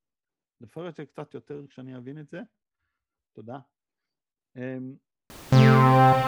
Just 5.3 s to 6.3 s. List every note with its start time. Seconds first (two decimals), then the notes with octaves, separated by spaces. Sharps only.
5.52 C3 A3
5.85 C4